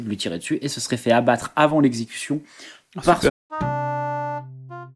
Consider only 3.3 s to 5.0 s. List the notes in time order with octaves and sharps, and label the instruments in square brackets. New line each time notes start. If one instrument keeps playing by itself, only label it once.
[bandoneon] D#4
[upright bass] C3 [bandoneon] D4
[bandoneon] F4